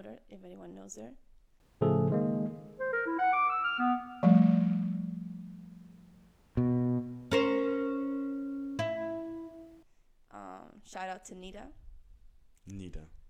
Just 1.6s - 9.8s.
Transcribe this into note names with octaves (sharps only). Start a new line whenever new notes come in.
A2 C#3 F3 A3 G#4 A4
D#3 G#3 A#3
C5
A#4
E4
F#5
D6
E6
F6
B3
F3 G3 A3
B2
C#4 A#4 C5
E4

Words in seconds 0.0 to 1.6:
her, if anyone knows her,